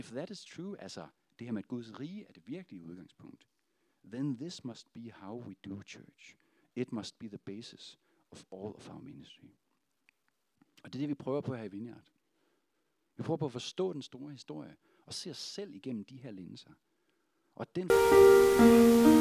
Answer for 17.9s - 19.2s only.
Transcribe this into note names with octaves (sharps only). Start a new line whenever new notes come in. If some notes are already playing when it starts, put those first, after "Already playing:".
Already playing: G4 A#4
G4
A#3
D#4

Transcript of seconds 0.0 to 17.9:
if that is true, altså det her med, at Guds rige er det virkelige udgangspunkt, then this must be how we do church. It must be the basis of all of our ministry. Og det er det, vi prøver på her i Vineyard. Vi prøver på at forstå den store historie, og se os selv igennem de her linser. Og den